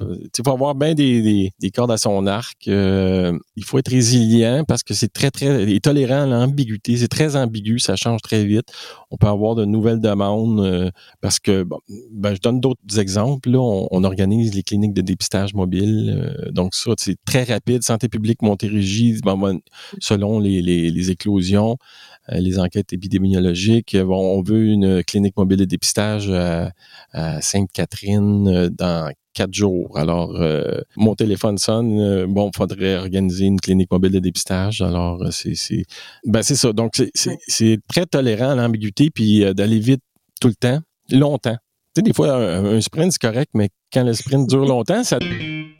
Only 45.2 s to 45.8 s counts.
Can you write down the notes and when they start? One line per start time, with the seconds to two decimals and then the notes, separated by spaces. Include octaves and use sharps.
45.21 F3
45.30 A2
45.40 D#3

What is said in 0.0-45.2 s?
Il faut avoir bien des, des, des, cordes à son arc. Euh, il faut être résilient parce que c'est très, très tolérant à l'ambiguïté. C'est très ambigu, ça change très vite. On peut avoir de nouvelles demandes euh, parce que, ben, je donne d'autres exemples. Là, on, on organise les cliniques de dépistage mobile. Euh, donc ça, c'est très rapide. Santé publique Montérégie, selon les, les, éclosions, euh, les enquêtes épidémiologiques, on veut une clinique mobile de dépistage à, Sainte-Catherine euh, dans quatre jours. Alors, mon téléphone sonne. bon, il faudrait organiser une clinique mobile de dépistage. Alors, c'est c'est ben c'est ça. Donc, c'est très tolérant à l'ambiguïté, puis d'aller vite tout le temps, longtemps. Tu sais, des fois, un, sprint, c'est correct, mais quand le sprint dure longtemps, ça